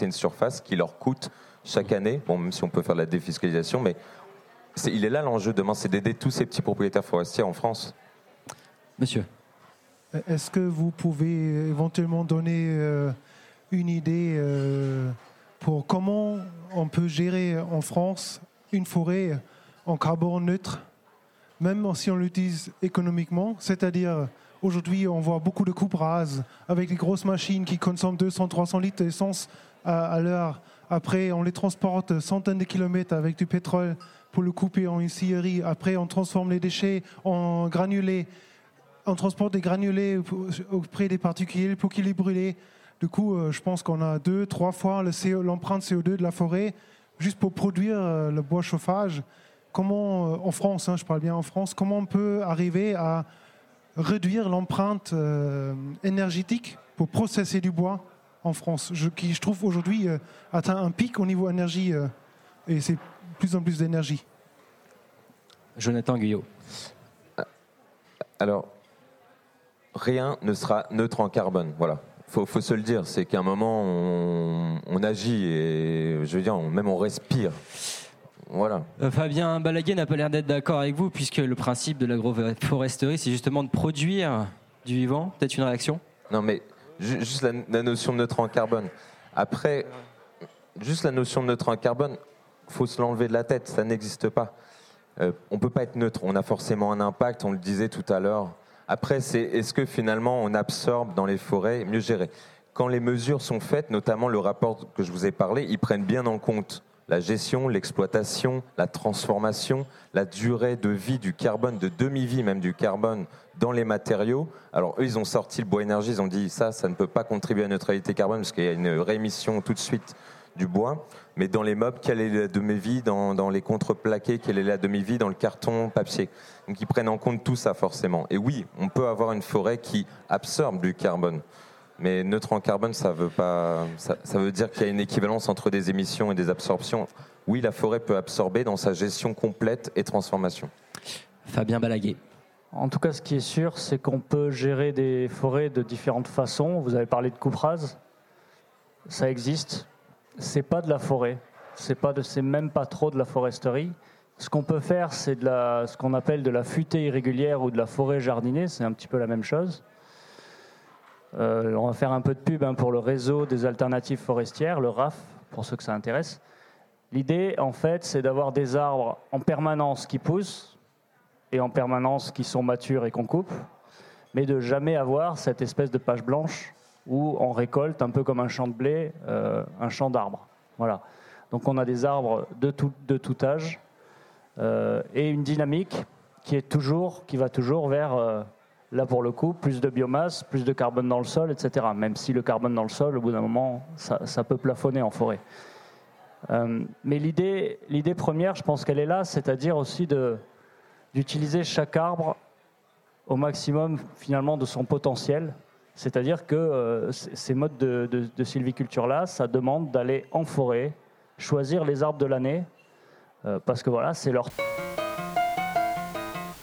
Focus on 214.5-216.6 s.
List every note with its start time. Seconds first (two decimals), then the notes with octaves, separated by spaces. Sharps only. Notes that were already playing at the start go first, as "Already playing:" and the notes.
214.58 A#2 C#5
214.78 F3
214.98 A2 D#5
215.18 F3
215.36 A2 F5
215.57 F3 F#5
215.75 A2 F5
215.96 F3
216.14 A2 D#5
216.34 F3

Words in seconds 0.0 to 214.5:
une surface qui leur coûte chaque année. Bon, même si on peut faire de la défiscalisation, mais il est là l'enjeu demain, c'est d'aider tous ces petits propriétaires forestiers en France. Monsieur. Est-ce que vous pouvez éventuellement donner euh, une idée euh, pour comment on peut gérer en France une forêt en carbone neutre, même si on l'utilise économiquement C'est-à-dire, aujourd'hui, on voit beaucoup de coupes rases avec les grosses machines qui consomment 200-300 litres d'essence à, l'heure. Après, on les transporte centaines de kilomètres avec du pétrole pour le couper en une scierie. Après, on transforme les déchets en granulés on transporte des granulés auprès des particuliers pour qu'ils les brûlent. Du coup, euh, je pense qu'on a deux, trois fois l'empreinte CO2 de la forêt juste pour produire euh, le bois chauffage. Comment, euh, en France, hein, je parle bien en France, comment on peut arriver à réduire l'empreinte énergétique pour processer du bois en France, qui je trouve aujourd'hui atteint un pic au niveau énergie et c'est plus en plus d'énergie. Jonathan Guyot. Alors, rien ne sera neutre en carbone. Voilà. Faut, faut se le dire, c'est qu'à un moment on, agit et je veux dire même on respire. Voilà. Euh, Fabien Balaguer n'a pas l'air d'être d'accord avec vous puisque le principe de l'agroforesterie c'est justement de produire du vivant. Peut-être une réaction? Non mais juste la, notion de neutre en carbone. Après, juste la notion de neutre en carbone, faut se l'enlever de la tête, ça n'existe pas. Euh, on peut pas être neutre, on a forcément un impact, on le disait tout à l'heure après, c'est est-ce que finalement on absorbe dans les forêts mieux géré Quand les mesures sont faites, notamment le rapport que je vous ai parlé, ils prennent bien en compte la gestion, l'exploitation, la transformation, la durée de vie du carbone, de demi-vie même du carbone dans les matériaux. Alors eux, ils ont sorti le bois énergie, ils ont dit ça, ça ne peut pas contribuer à la neutralité carbone parce qu'il y a une réémission tout de suite du bois. Mais dans les meubles, quelle est la demi-vie? Dans, dans, les contreplaqués, quelle est la demi-vie? Dans le carton, papier Donc ils prennent en compte tout ça forcément. Et oui, on peut avoir une forêt qui absorbe du carbone. Mais neutre en carbone, ça veut, pas, ça, veut dire qu'il y a une équivalence entre des émissions et des absorptions. Oui, la forêt peut absorber dans sa gestion complète et transformation. Fabien Balaguer. En tout cas, ce qui est sûr, c'est qu'on peut gérer des forêts de différentes façons. Vous avez parlé de coupe rase. Ça existe c'est pas de la forêt, c'est pas de, c'est même pas trop de la foresterie. Ce qu'on peut faire, c'est de la, ce qu'on appelle de la futée irrégulière ou de la forêt jardinée, c'est un petit peu la même chose. Euh, on va faire un peu de pub hein, pour le réseau des alternatives forestières, le RAF, pour ceux que ça intéresse. L'idée, en fait, c'est d'avoir des arbres en permanence qui poussent et en permanence qui sont matures et qu'on coupe, mais de jamais avoir cette espèce de page blanche où on récolte un peu comme un champ de blé, euh, un champ d'arbres. Voilà. Donc on a des arbres de tout, âge euh, et une dynamique qui est toujours, qui va toujours vers là pour le coup plus de biomasse, plus de carbone dans le sol, etc. Même si le carbone dans le sol, au bout d'un moment, ça, peut plafonner en forêt. mais l'idée, l'idée première, je pense qu'elle est là, c'est-à-dire aussi de d'utiliser chaque arbre au maximum finalement de son potentiel c'est-à-dire que euh, ces modes de, sylviculture-là, ça demande d'aller en forêt, choisir les arbres de l'année, euh, parce que voilà, c'est leur